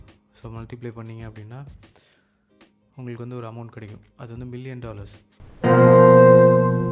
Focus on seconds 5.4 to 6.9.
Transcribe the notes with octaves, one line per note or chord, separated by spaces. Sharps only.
B2 F3 A#3 C5